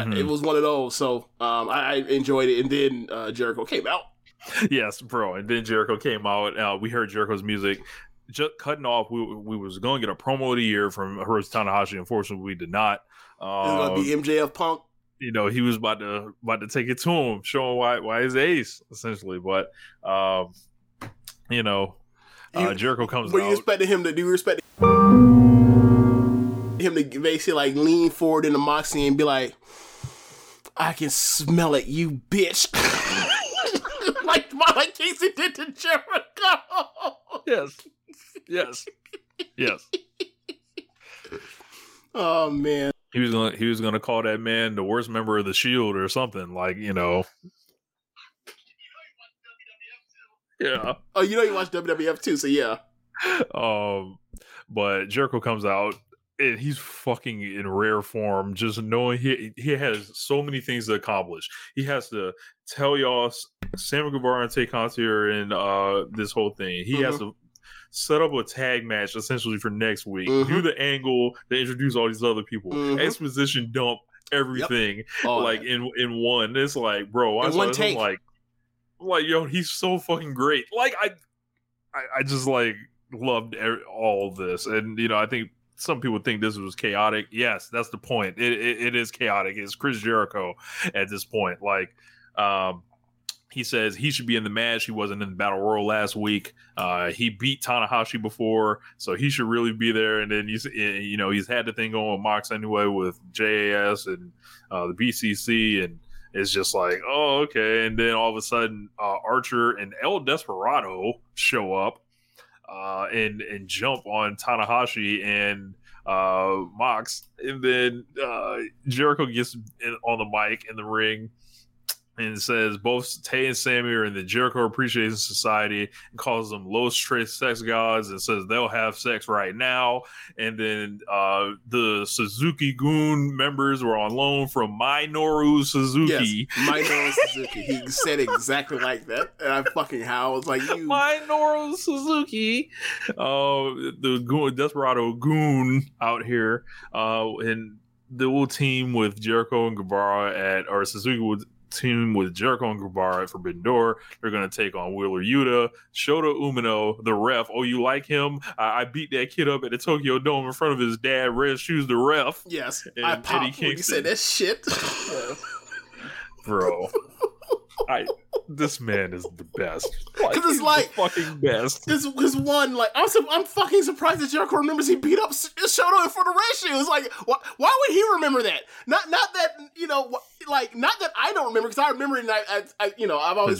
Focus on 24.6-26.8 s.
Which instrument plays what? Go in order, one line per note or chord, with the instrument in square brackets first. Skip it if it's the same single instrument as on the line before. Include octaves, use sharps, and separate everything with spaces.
[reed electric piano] F2 A#4 D6 [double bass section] G3
[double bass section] A1 B2 A#3 [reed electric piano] B3